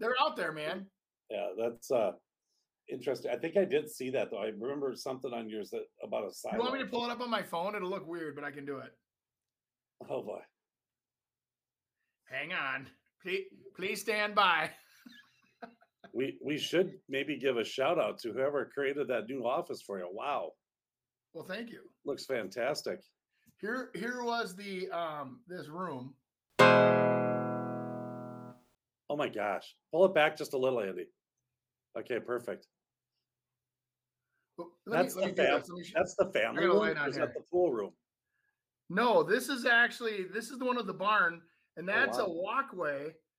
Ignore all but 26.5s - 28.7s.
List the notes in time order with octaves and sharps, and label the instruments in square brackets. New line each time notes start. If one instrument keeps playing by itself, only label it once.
[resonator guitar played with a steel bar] B2 E3 G#3 C5